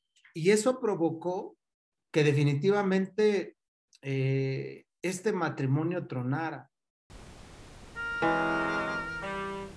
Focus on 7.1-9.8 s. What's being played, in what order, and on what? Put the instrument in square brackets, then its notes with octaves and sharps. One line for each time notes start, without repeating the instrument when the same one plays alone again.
[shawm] A#4
[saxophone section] C3 F#3 G#3 [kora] E3
[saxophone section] G3